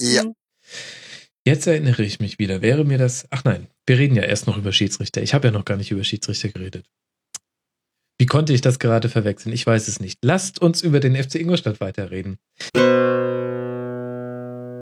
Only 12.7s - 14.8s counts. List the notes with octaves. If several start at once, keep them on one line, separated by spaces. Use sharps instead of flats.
B2 B4 C5 C#6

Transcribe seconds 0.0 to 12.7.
Ja. Jetzt erinnere ich mich wieder. Wäre mir das. Ach nein, wir reden ja erst noch über Schiedsrichter. Ich habe ja noch gar nicht über Schiedsrichter geredet. Wie konnte ich das gerade verwechseln? Ich weiß es nicht. Lasst uns über den FC Ingolstadt weiterreden.